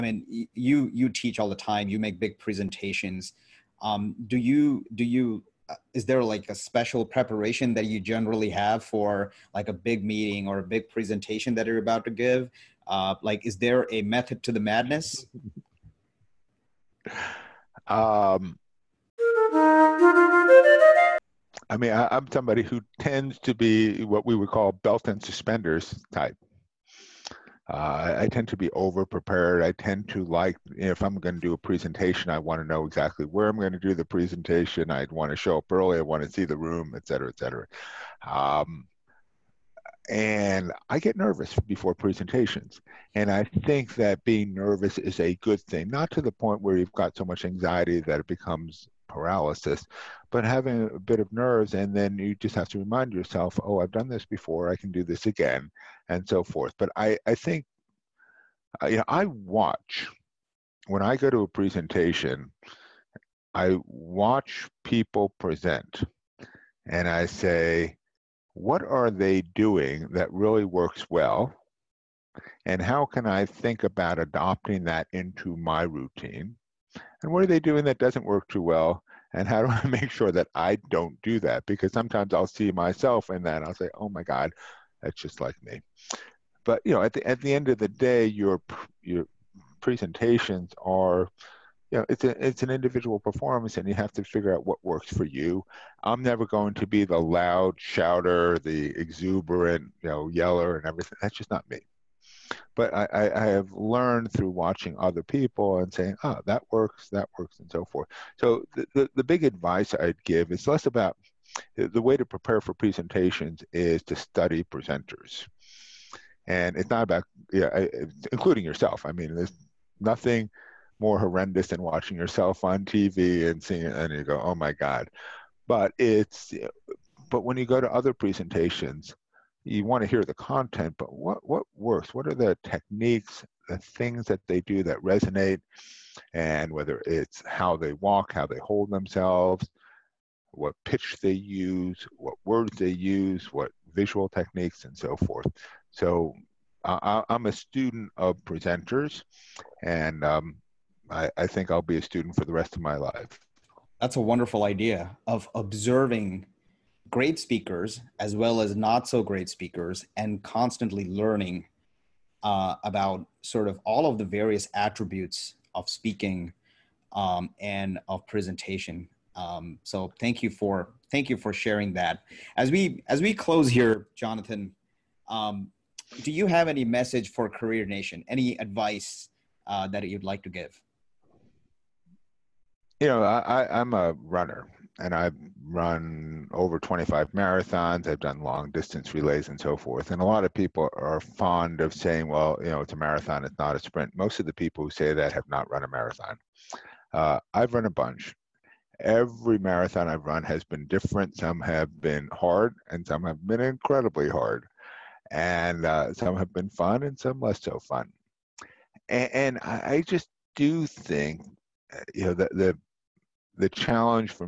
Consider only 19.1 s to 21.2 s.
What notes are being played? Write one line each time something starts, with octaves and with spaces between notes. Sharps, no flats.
A#4
A4
D#4
F4
F4
F4
C5
D5
D#5
F5